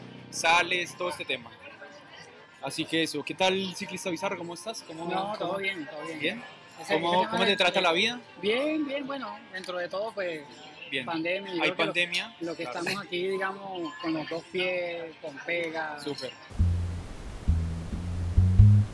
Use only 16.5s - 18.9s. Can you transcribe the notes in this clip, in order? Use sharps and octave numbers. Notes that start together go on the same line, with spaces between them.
F2
E2
F2
F#2
G#2